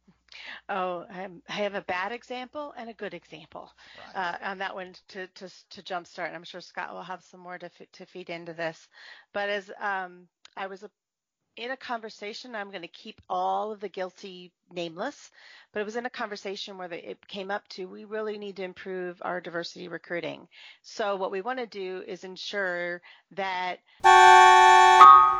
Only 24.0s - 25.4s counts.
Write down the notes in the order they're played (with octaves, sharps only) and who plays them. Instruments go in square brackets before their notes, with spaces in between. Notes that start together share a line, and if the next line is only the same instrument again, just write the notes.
[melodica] F#4 G5 A5
[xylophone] C#6 D#6